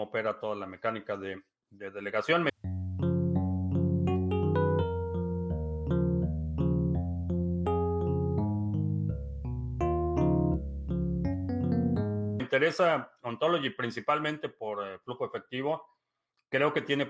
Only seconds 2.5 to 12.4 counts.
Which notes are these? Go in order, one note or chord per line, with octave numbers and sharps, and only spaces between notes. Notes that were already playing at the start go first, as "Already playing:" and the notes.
F#2
C#3 F3
F#2
C#3 F3
F#2 F#4
G#4
D#3
B4
F2 A#4
F3
D#2
C#3 F3
D#2
C#3 F3
F2
F3
F2 G#4
F3
C#3
G#2
D#3
C#2
B2
D#2 F4
C#3 F3 D#4
C#2
C#3 F3
F#2 C#4
B3
C#3 F3
A#3
G#2 G#3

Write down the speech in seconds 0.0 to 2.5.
opera toda la mecánica de, delegación. Me